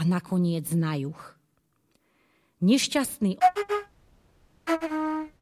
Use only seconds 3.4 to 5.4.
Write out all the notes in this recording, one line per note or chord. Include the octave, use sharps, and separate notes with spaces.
F#5
G#4
G#4
E4
E4
D#4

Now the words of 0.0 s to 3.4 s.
nakoniec na juh. Nešťastní